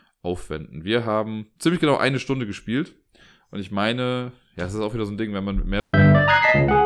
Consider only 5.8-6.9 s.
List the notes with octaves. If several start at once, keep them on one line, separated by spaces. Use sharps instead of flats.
G1 G2 E5 G6
D5
A#5 D#6 F#6 G#6 C7
D#5 A5 B6 C7
C#2
G#4 F#5